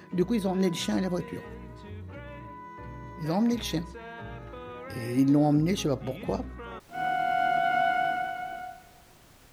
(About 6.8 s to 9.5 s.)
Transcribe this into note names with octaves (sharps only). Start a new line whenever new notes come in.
F5 F#5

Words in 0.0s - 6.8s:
Du coup ils ont emmené le chien à la voiture. Ils ont emmené le chien. Et ils l'ont emmené, je sais pas pourquoi.